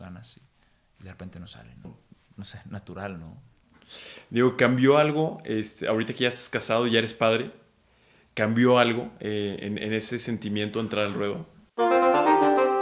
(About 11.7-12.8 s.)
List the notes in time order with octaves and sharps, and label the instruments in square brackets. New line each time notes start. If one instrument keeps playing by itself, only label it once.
[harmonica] A#3 [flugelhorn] F4
[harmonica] C4
C4
D3 D4
[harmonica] D#3 D#4 [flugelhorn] G4
[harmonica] D3 D4
C4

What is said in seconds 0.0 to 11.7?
ganas y, y de repente no sale, ¿no? No sé, natural, ¿no? Digo, ¿cambió algo? Este, ahorita que ya estás casado y ya eres padre, ¿cambió algo eh, en, en, ese sentimiento entrar al ruedo?